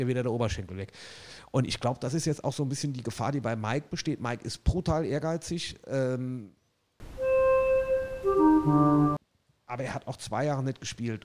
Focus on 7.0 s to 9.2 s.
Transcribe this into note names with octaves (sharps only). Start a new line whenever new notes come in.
C5
G4
D#4
D3